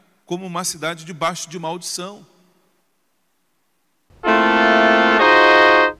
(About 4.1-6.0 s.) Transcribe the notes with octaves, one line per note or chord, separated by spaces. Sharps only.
A3 A#3 C4 E4 F4 A4
D#4 F4 F#4 G#4 C5 D#5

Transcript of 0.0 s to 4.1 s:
como uma cidade debaixo de maldição.